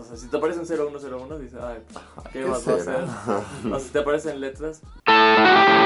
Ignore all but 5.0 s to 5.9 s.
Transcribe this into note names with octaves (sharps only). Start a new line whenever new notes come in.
A2 A4
A2
F#4
G4
A2